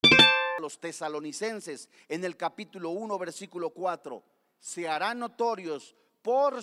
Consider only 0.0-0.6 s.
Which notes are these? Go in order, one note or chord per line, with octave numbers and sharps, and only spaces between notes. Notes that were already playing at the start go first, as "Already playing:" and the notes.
D6
C5
A5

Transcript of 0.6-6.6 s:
los tesalonicenses, en el capítulo 1, versículo 4, se harán notorios por